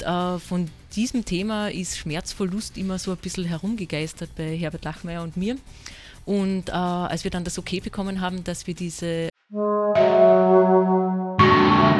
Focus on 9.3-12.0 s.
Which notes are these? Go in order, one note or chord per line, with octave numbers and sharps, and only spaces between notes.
G#3
F#3 E5
D3 G#3 F#4 C#6
E5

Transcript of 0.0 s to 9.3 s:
äh, von diesem Thema ist Schmerzverlust immer so ein bisschen herumgegeistert bei Herbert Lachmeier und mir. Und äh, als wir dann das Okay bekommen haben, dass wir diese